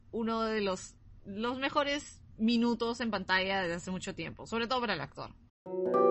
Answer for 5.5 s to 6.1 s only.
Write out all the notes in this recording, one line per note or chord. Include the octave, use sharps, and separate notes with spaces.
F#3
B2
G4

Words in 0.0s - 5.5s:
uno de los, los mejores minutos en pantalla desde hace mucho tiempo, sobre todo para el actor.